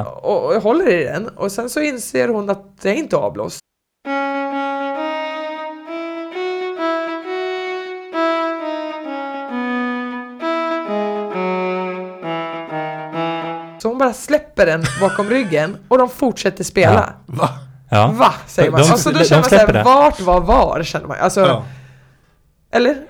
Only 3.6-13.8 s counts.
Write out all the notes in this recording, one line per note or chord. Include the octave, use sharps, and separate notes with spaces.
C#4
C#4
D#4
E4
F#4
E4
F#4
E4
D#4
C#4
B3
E4
G#3
F#3
E3
D#3
E3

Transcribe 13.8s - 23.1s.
så hon bara släpper den bakom ryggen och de fortsätter spela. Va? Ja. Va? Säger man. De- alltså då de känner man såhär, vart var var? Känner man. Alltså, Ja. Eller?